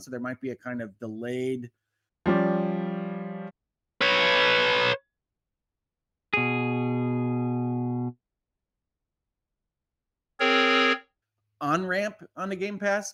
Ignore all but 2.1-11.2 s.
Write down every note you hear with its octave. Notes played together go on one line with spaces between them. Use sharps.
F3 G3 C#4 D5
B4 C#5
B2 G#4
C4 G#4 A#4 C#5